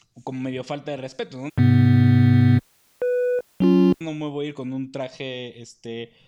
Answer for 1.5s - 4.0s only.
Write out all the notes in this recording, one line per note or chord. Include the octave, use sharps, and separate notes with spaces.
G#2 C3 B3
B4
F#3 C#4 F4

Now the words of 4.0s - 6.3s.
No me voy a ir con un traje este,